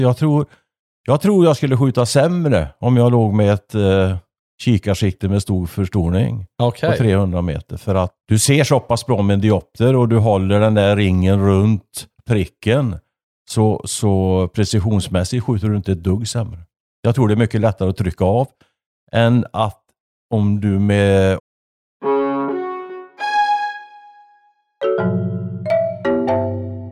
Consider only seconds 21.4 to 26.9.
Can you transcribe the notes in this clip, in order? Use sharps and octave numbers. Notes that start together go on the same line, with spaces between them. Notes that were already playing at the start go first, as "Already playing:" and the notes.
C#3
F#4
G#5
F#4 A4 C#5
G#2 B2 F3 F#3
D#5 E5
B3 E4 G4 C#5
G2 C5 E5 A5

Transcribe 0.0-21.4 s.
Jag tror jag, tror jag skulle skjuta sämre om jag låg med ett eh, kikarsikte med stor förstoring Okej. på 300 meter. För att du ser så pass bra med en diopter och du håller den där ringen runt pricken. Så, så precisionsmässigt skjuter du inte ett dugg sämre. Jag tror det är mycket lättare att trycka av än att om du med